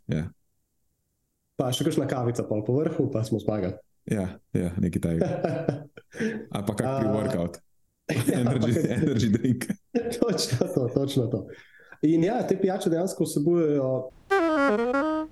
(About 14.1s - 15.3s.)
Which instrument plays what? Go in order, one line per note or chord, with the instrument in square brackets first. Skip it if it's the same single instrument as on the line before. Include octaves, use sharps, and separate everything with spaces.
[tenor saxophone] G4
E4
D#4
C#4
G#3
A#3
B3
C#4
D#4